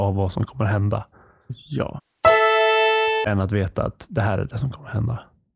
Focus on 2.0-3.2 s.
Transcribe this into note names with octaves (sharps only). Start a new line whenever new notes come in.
A4 E5